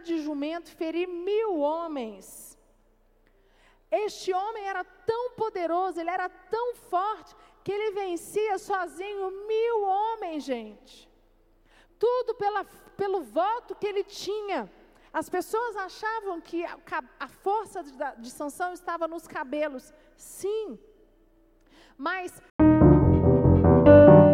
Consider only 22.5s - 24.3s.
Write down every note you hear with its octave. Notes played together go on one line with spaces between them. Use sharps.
E1 D#4
D2 D3 F3
F1
E2 C3
F1
E2 C3
G1 D4
G2 D#3 F#3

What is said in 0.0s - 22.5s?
de jumento, feri mil homens. Este homem era tão poderoso, ele era tão forte, que ele vencia sozinho mil homens, gente. Tudo pela, pelo voto que ele tinha. As pessoas achavam que a, a força de, de Sansão estava nos cabelos. Sim. Mas